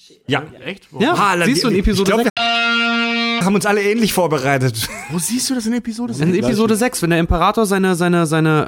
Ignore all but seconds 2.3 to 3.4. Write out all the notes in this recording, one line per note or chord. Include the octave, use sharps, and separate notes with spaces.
A#3 F5